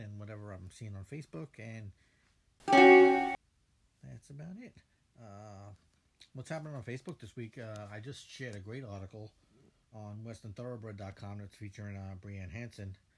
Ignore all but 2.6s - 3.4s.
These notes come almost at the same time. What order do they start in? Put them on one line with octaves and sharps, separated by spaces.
G4 C#4 F#4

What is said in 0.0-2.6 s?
and whatever I'm seeing on Facebook, and